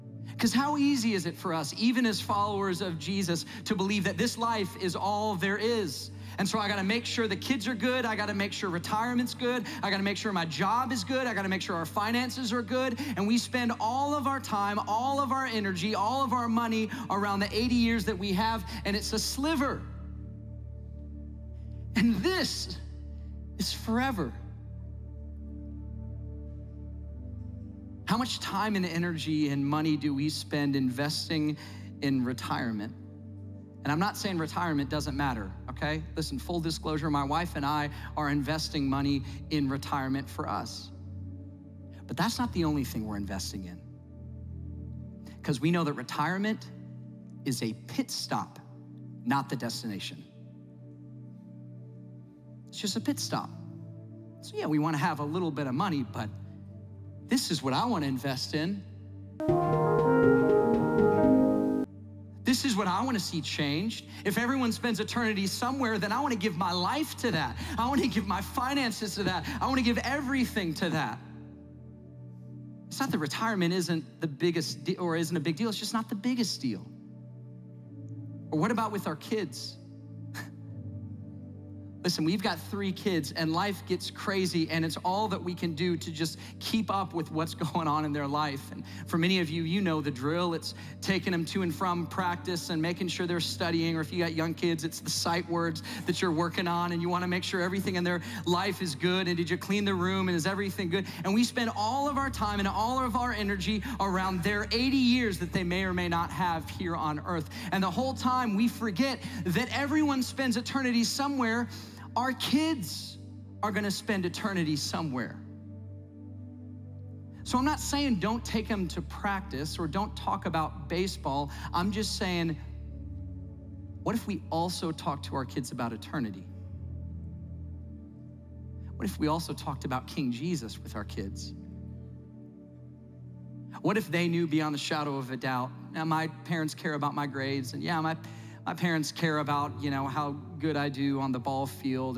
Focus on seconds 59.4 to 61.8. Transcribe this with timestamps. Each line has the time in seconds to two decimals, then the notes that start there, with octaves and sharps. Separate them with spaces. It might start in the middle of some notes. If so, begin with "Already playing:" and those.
Already playing: D#4
59.48 D#3 F4
59.68 D#3
59.73 A#4
59.86 G#4
59.99 A#4
60.05 C4
60.23 C3 G#4
60.42 D#4
60.49 G#4
60.61 A#3
60.74 A#4
60.80 D#3
60.98 G#2 G#4
61.18 D#4
61.23 C4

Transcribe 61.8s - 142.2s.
This is what I want to see changed. If everyone spends eternity somewhere, then I want to give my life to that. I want to give my finances to that. I want to give everything to that. It's not that retirement isn't the biggest de- or isn't a big deal, it's just not the biggest deal. Or what about with our kids? Listen, we've got three kids and life gets crazy, and it's all that we can do to just keep up with what's going on in their life. And for many of you, you know the drill. It's taking them to and from practice and making sure they're studying, or if you got young kids, it's the sight words that you're working on, and you want to make sure everything in their life is good. And did you clean the room, and is everything good? And we spend all of our time and all of our energy around their 80 years that they may or may not have here on earth. And the whole time we forget that everyone spends eternity somewhere our kids are gonna spend eternity somewhere. So I'm not saying don't take them to practice or don't talk about baseball. I'm just saying, what if we also talk to our kids about eternity? What if we also talked about King Jesus with our kids? What if they knew beyond the shadow of a doubt? Now, my parents care about my grades, and yeah, my my parents care about, you know, how good I do on the ball field.